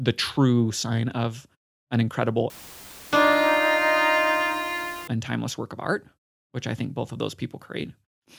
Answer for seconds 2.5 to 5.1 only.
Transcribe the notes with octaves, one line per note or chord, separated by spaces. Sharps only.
D4 D#4 F4